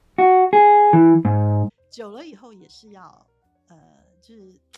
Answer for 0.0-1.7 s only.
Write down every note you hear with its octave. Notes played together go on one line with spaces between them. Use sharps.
F#4
G#4
E3
G#2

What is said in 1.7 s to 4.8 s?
久了以后也是要，呃，就是